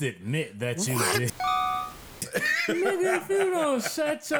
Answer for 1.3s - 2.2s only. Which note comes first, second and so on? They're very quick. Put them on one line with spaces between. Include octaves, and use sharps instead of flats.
F#5 D6 D#6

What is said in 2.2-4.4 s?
Nigga, if you don't shut your